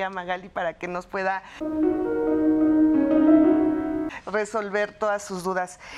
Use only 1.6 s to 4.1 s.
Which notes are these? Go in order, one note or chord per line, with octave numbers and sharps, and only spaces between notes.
D#4
F#4
A#4
D#4
D#4
C#4
D#4
E4
F#4